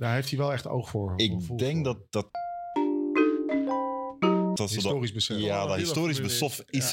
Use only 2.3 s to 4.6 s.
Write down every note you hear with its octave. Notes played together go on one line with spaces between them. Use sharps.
F5
D4 F4 G4 A#5
D#4 F#4 A4
C#4 D#5
C5 G5 B5
F#3 E4 F#4 G4 D#5 A#5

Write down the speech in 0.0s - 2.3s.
Daar heeft hij wel echt oog voor. Ik denk voor. dat dat...